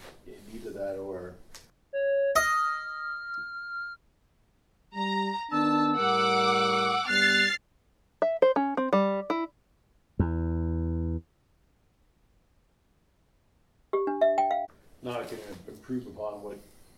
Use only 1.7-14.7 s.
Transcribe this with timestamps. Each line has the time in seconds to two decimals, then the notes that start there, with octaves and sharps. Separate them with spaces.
1.93 C#5
2.36 D#5 F6
4.95 G3 A#5
5.52 D#3 B3 D4 A5 E6
5.98 A2 G3 A#4 F#5 D6
7.08 G2 G3 B3 F6 F#6 A6 C7
8.22 E5
8.42 C5
8.56 C#4
8.77 C4
8.93 G3
9.30 E4
10.19 E2
13.93 G4
14.07 D4
14.21 E5
14.38 G5
14.51 F5